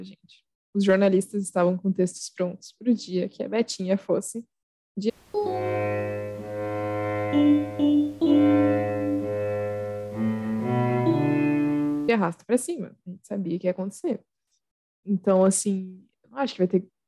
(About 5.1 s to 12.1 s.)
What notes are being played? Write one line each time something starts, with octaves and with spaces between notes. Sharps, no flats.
G#4
G#2 F#4
G#2
D4
D4
E4
G#2 D4
G#2
A2
B2
D3 E4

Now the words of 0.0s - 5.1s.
gente. Os jornalistas estavam com textos prontos para o dia que a Betinha fosse de